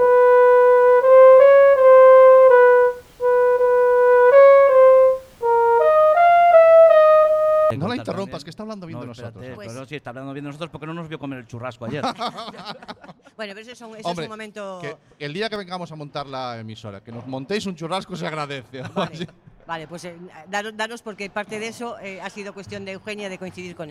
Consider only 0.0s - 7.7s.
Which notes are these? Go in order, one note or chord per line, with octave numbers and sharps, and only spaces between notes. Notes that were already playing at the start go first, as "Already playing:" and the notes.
Already playing: B4
C5
C#5
C5
B4
B4
B4
C#5
C5
A#4
D#5
F5
E5
D#5
D#5